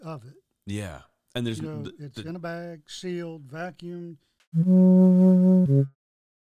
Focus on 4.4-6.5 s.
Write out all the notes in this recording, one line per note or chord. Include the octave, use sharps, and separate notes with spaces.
E3
F#3
C#3